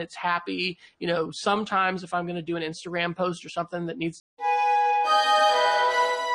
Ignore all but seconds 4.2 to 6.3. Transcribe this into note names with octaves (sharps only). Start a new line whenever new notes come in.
B4 G#5
D#5 G#5 D#6 G6
B4 E5
B5